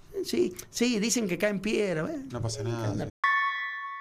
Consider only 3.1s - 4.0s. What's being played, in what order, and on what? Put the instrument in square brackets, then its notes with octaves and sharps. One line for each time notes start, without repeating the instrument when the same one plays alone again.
[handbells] C#6 A6 B6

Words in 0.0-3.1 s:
Sí, sí, dicen que caen piedra. bueno, No pasa nada, cae Una sí.